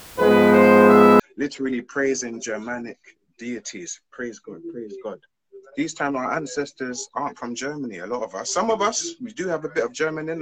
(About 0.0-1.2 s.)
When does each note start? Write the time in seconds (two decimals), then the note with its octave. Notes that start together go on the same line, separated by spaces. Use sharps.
0.17 G#2 F3 G#3 B3 B4
0.52 C5
0.87 E5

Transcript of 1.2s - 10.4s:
literally praising Germanic deities. Praise God, praise God. These times our ancestors aren't from Germany. A lot of us, some of us, we do have a bit of German in